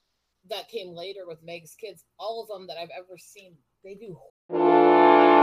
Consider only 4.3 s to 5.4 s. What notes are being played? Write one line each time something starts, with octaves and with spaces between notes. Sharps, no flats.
E3 A3 D4 F4 A4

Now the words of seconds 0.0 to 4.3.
that came later with Meg's kids, all of them that I've ever seen, they do